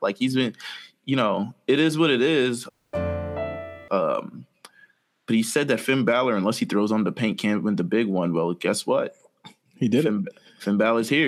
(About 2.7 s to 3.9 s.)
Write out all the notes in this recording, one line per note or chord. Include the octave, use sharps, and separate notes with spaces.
F2 D3 A3 C4 D5
E5